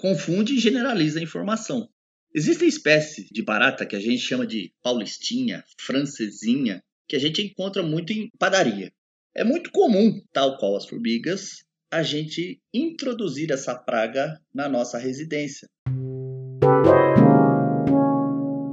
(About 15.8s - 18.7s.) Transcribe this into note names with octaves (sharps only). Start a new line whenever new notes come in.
C3
C#3 G4 A4 B4
E4 F#4 C5 C#5 D#5
C3 D#3 G#3 A#3 C#4
C#4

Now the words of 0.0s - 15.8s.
Confunde e generaliza a informação. Existem espécies de barata que a gente chama de paulistinha, francesinha, que a gente encontra muito em padaria. É muito comum, tal qual as formigas, a gente introduzir essa praga na nossa residência.